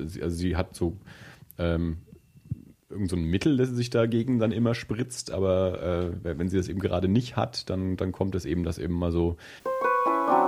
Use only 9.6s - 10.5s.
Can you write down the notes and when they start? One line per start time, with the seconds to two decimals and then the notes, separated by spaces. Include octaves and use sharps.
9.65 C5
9.81 B4 C#6
10.05 C#4 E4 A5
10.27 F#3 C4 D4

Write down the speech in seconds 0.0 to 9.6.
Also sie hat so ähm, irgend so ein Mittel, das sich dagegen dann immer spritzt, aber äh, wenn sie das eben gerade nicht hat, dann, dann kommt es eben, dass eben mal so,